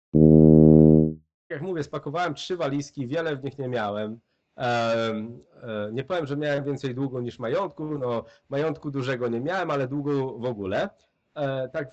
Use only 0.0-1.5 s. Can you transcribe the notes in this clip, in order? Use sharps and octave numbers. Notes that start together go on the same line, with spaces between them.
D#2